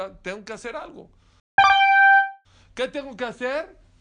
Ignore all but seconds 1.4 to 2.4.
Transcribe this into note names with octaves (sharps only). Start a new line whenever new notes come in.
G5
D6
G5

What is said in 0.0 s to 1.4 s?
tengo que hacer algo.